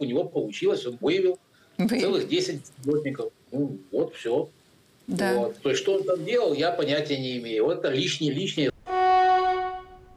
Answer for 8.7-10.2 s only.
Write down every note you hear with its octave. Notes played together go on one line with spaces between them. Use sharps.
F#4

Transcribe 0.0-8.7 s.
у него получилось, он выявил Вы... целых 10 беспилотников. Ну, вот все. Да. Вот. То есть, что он там делал, я понятия не имею. Вот это лишнее, лишнее